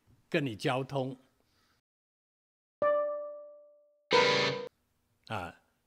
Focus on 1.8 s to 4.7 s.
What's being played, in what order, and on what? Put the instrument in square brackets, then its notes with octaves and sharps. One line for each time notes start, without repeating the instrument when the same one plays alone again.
[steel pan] D5
[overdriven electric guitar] C#3 G3 [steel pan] A#4 B4